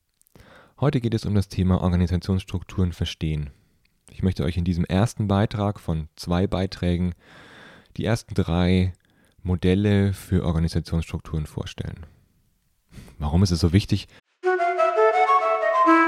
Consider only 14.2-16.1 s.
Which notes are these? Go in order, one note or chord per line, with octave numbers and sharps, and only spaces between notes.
F#4
F5
E5
A4
F#5
C#6
E5
D#5
C6
E4